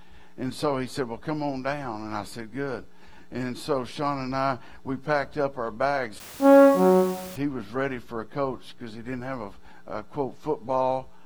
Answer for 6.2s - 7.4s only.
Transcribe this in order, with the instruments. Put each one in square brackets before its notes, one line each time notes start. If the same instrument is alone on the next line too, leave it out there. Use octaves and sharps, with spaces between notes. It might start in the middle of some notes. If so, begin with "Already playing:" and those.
[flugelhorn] C#4
F#3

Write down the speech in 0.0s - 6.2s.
And so he said, well, come on down. And I said, good. And so Sean and I, we packed up our bags.